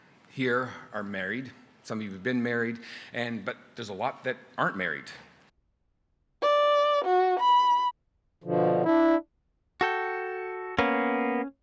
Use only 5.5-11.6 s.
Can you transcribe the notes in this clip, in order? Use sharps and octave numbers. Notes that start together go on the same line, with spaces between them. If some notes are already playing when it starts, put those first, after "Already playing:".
D5
F#4
B5
B2 D3 F3
D4 E4
F#4 A4 G5
A#3 B3 C#4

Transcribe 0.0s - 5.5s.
here are married. Some of you have been married, and but there's a lot that aren't married.